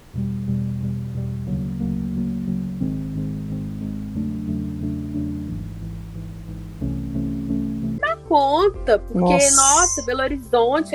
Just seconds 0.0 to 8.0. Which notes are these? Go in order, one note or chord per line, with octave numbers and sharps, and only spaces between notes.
E2 B2 G3
E2 B2 G3
E2 B2 G3
E2 B2 G3
D2 C#3 F#3 A#3
D2 C#3 F#3 A#3
D2 C#3 F#3 A#3
D2 C#3 F#3 A#3
G#1 G#2 D#3 G#3 C4
G#1 G#2 D#3 G#3 C4
G#1 G#2 D#3 G#3 C4
G#1 G#2 D#3 G#3 C4
E2 C#3 F#3 A3 D4
E2 C#3 F#3 A3 D4
E2 C#3 F#3 A3 D4
E2 C#3 F#3 A3 D4
G#1 G#2 E3
G#1 G#2 E3
G#1 G#2 E3
G#1 G#2 E3
C2 C3 E3 A3 C#4
C2 C3 E3 A3 C#4
C2 C3 E3 A3 C#4
C3 E3 A3